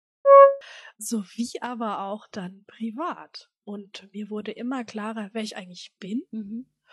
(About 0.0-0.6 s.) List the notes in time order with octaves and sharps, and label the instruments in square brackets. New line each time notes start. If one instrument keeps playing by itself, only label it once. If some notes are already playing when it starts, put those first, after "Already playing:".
[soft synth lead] C#5